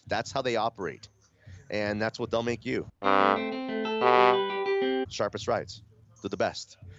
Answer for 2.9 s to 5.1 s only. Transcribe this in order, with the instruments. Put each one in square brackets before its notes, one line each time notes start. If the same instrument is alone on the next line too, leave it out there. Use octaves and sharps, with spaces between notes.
[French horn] G2 [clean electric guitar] C4
[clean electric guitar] A3
C4
C4
A3
A4
[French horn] B2 [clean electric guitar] G4
[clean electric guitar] G3
B4
G4
G4
C4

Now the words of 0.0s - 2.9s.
That's how they operate, and that's what they'll make you.